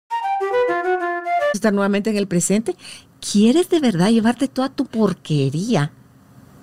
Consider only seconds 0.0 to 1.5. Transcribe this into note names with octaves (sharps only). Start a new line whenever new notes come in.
A#5
G5
G4
B4
F4
F#4
F4
F5
D5